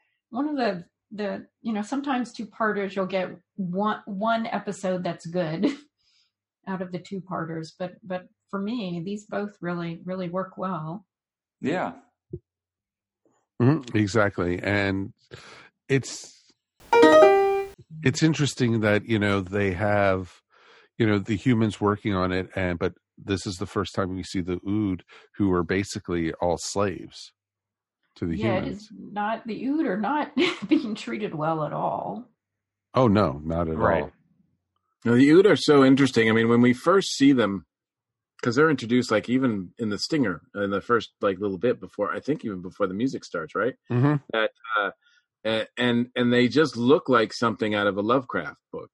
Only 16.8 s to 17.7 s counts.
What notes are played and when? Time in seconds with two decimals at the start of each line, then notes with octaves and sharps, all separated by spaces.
16.93 A#4
17.02 D#4
17.12 D#5
17.22 G4